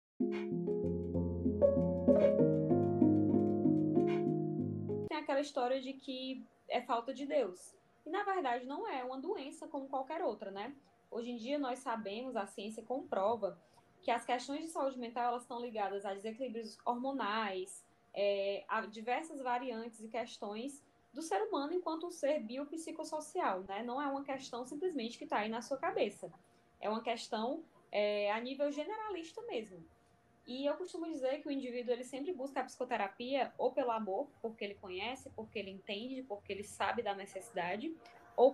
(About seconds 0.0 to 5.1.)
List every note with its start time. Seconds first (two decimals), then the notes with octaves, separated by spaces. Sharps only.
0.20 G#3 F4
0.51 F3
0.67 G#4
0.83 F2
1.14 F2
1.45 G#3
1.62 C#5
1.77 F3
2.08 G#3 C#5
2.16 D#5
2.22 C#5
2.39 D#3 A#4
2.70 G#2 F4
3.01 G#2 D#4
3.29 D#4
3.33 G#3 F4
3.64 D#3 D#4
3.95 G#3 F4
4.26 D#3
4.59 G#2
4.89 G#4